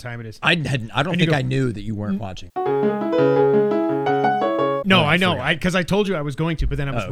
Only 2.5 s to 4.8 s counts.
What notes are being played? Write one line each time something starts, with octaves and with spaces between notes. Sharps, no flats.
F#4
C#3 G#4
G#3
G#4
E4
B4
C#3
C#3 G#4
G#3
E4
C#3
C#3 F#5
G#3 F#5
E4 C#5
C#3 C#5